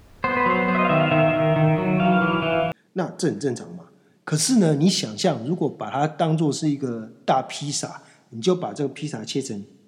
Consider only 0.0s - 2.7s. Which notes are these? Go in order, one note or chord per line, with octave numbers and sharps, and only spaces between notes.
B3 C5
B4
F#3 C5
B3 C5
E5
D#5
F5
D#3 E5
F5
D#3 E5
D#3
D#3
F#3
E3 F5
E3
E3